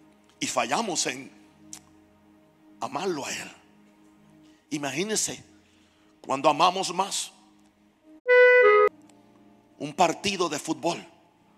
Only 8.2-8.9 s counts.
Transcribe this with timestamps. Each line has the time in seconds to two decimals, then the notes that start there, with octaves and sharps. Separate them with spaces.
8.29 B4
8.63 G#4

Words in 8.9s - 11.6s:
un partido de fútbol